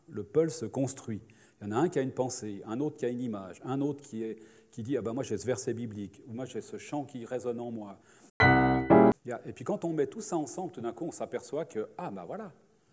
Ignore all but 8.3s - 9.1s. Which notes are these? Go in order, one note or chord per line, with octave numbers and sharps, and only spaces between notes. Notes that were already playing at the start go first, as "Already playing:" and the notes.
C2 F#5 F#6 B6
A#2 G3 C#4 E4 G#4